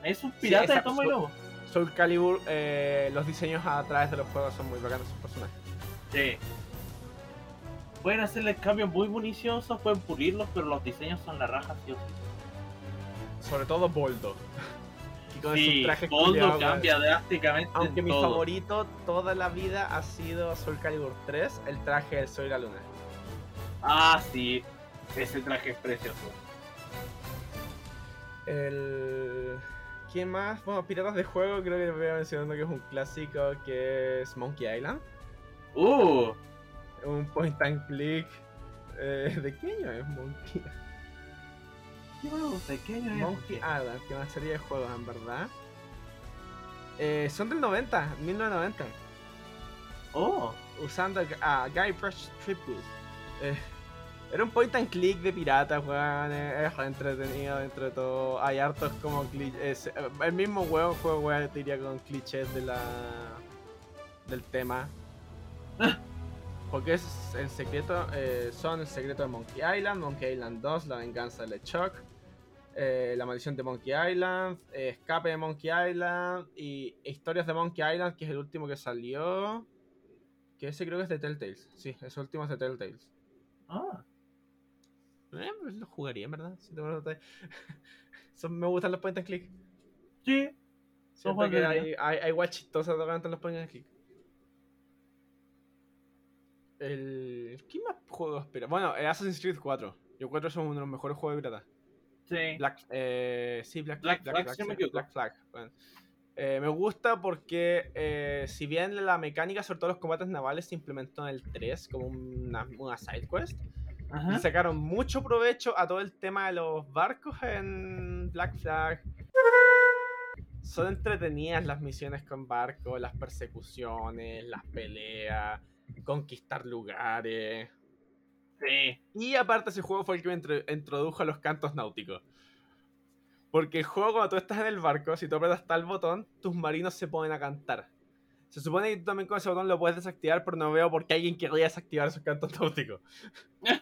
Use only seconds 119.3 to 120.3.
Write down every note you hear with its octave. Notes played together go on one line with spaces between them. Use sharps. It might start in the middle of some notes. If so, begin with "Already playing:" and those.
C5
A#4
B4